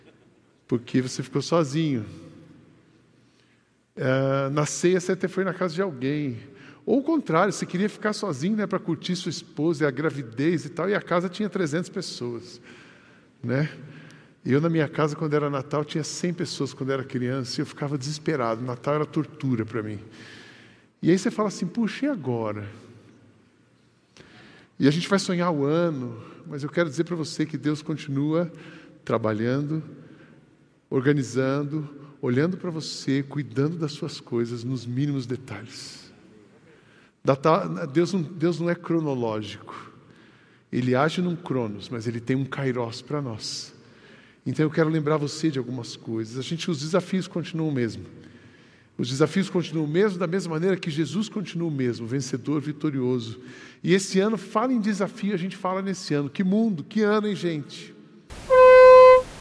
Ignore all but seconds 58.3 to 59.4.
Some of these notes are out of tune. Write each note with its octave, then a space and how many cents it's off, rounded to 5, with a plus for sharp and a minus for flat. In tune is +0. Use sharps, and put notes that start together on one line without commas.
C5 -40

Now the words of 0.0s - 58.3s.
porque você ficou sozinho. É, na ceia você até foi na casa de alguém. Ou o contrário, você queria ficar sozinho né, para curtir sua esposa e a gravidez e tal, e a casa tinha 300 pessoas. Né? Eu, na minha casa, quando era Natal, tinha 100 pessoas quando era criança e eu ficava desesperado. Natal era tortura para mim. E aí você fala assim: puxa, e agora? E a gente vai sonhar o ano, mas eu quero dizer para você que Deus continua trabalhando, organizando, olhando para você, cuidando das suas coisas nos mínimos detalhes. Deus não, Deus não é cronológico. Ele age num cronos, mas ele tem um kairos para nós. Então eu quero lembrar você de algumas coisas. A gente, os desafios continuam o mesmo. Os desafios continuam o mesmo, da mesma maneira que Jesus continua o mesmo, vencedor, vitorioso. E esse ano, fala em desafio, a gente fala nesse ano. Que mundo, que ano, hein, gente?